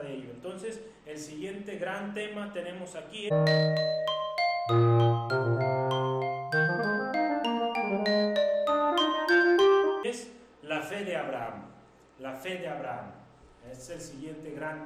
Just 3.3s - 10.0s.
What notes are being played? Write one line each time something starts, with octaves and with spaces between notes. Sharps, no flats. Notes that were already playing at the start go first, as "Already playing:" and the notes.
Already playing: D#3 D5
D#5
D#5
C6
F5
A#2 D#6
C6
C3 F6
A#2
C3
F5
C6
F5
D#3 G6
F3
A#3
G#3 G6
C4
D#4 F5
D4
A#3 A#5
A#3
A#3 G5
G#3
G3
G#3
D#5
D5
D4 D#6
F4
D#4 C6
D#4
F4 G6
F4
G4 C6
D#4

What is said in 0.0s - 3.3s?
de ello. Entonces el siguiente gran tema tenemos aquí